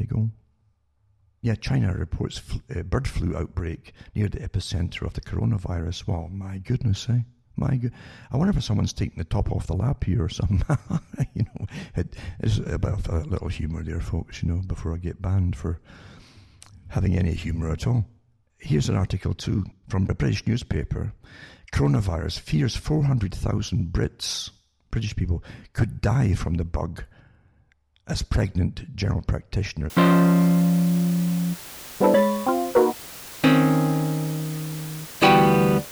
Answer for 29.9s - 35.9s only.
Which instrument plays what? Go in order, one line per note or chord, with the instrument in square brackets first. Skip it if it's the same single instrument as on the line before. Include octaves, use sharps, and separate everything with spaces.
[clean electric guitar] F3 C#4 F4 C5 D5 D#5
[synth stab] G3 B3 C4 D4 E4 A4
G#3 C#5 B5 A6
C4 F4
A#3 D#4 F#4 A#4 B4
[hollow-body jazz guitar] D#3 C4 C#4
D2 E3 G3 B3 F#4 G5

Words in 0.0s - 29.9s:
go. Yeah, China reports fl- uh, bird flu outbreak near the epicenter of the coronavirus. Well, my goodness, eh? My good. I wonder if someone's taking the top off the lap here or something. you know, it, it's a bit of a little humour there, folks, you know, before I get banned for having any humour at all. Here's an article too from a British newspaper. Coronavirus fears 400,000 Brits, British people, could die from the bug as pregnant general practitioner